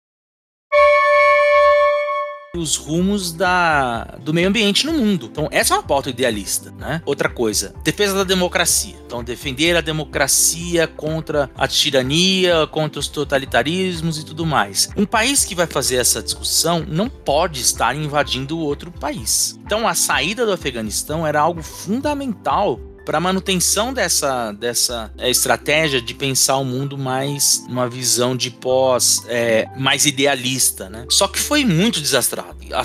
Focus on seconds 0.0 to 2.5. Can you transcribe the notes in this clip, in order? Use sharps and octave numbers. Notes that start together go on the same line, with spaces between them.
D5 C#6